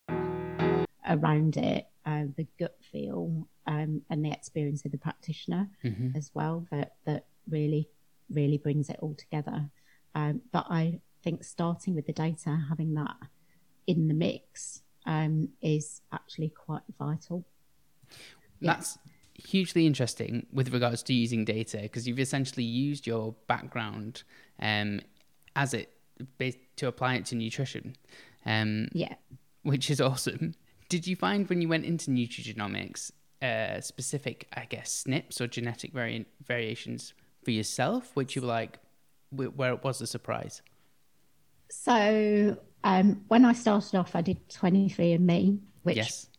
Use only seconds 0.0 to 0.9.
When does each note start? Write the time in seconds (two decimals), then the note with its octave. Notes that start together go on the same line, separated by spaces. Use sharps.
0.09 E2 B2 F#3
0.59 E2 B2 F#3 G#4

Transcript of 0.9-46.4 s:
around it, uh, the gut feel, um, and the experience of the practitioner mm-hmm. as well that that really really brings it all together. Um, but I think starting with the data, having that in the mix um, is actually quite vital. That's yeah. hugely interesting with regards to using data because you've essentially used your background um, as it to apply it to nutrition. Um, yeah, which is awesome. Did you find when you went into nutrigenomics uh, specific, I guess, SNPs or genetic vari- variations for yourself, which you were like, where it was a surprise? So um, when I started off, I did 23andMe, which yes.